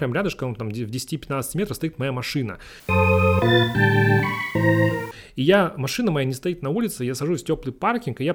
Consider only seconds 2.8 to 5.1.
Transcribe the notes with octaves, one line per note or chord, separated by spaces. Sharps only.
F#2 A4 C5 D#6
A#2 F4 B4 A6
A2 D3 G3 G5 A5
B5 C#6
A2 E3 C5 A#5
A#4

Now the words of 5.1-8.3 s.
И я, машина моя не стоит на улице, я сажусь в теплый паркинг, и я